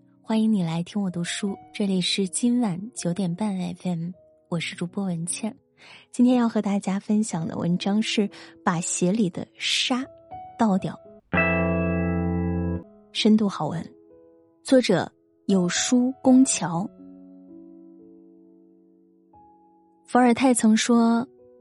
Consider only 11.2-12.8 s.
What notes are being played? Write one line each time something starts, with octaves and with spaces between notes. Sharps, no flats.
F2 E3 E5